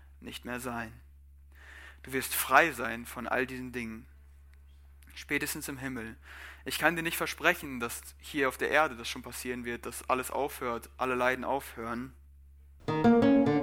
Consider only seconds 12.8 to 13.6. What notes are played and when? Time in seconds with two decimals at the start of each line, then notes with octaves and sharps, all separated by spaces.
12.88 D#3
13.04 A#3
13.22 C#4
13.46 D3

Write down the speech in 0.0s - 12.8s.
nicht mehr sein. Du wirst frei sein von all diesen Dingen. Spätestens im Himmel. Ich kann dir nicht versprechen, dass hier auf der Erde das schon passieren wird, dass alles aufhört, alle Leiden aufhören.